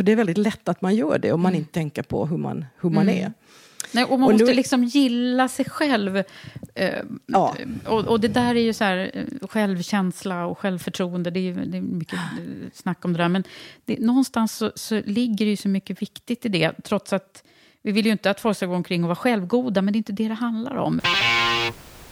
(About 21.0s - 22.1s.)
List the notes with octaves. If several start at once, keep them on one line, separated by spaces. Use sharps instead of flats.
F3
G3
A#2